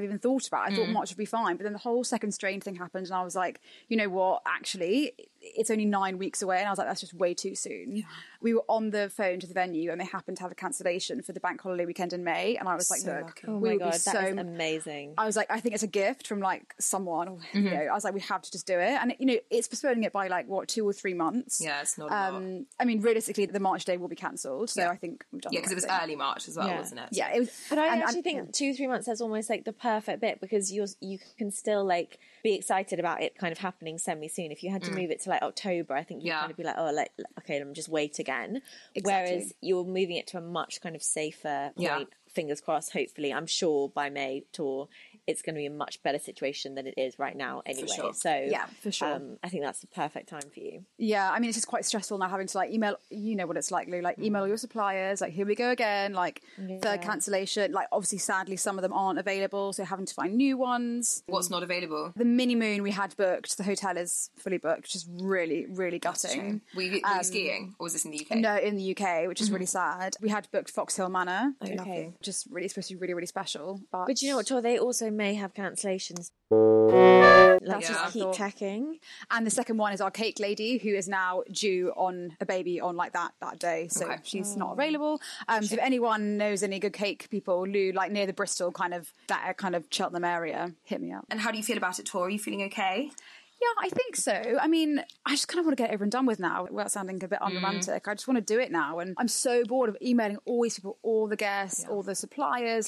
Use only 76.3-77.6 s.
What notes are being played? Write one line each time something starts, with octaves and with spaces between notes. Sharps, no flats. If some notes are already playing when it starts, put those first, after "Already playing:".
A2
B2 F#3
C#5 D5 E5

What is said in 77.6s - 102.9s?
Let's That's just keep checking. And the second one is our cake lady, who is now due on a baby on like that that day, so Okay. she's not available. Um, so if anyone knows any good cake people, Lou, like near the Bristol kind of that kind of Cheltenham area, hit me up. And how do you feel about it, Tor? Are you feeling okay? Yeah, I think so. I mean, I just kind of want to get it over and done with now without sounding a bit mm. unromantic. I just want to do it now. And I'm so bored of emailing all these people, all the guests, all the suppliers.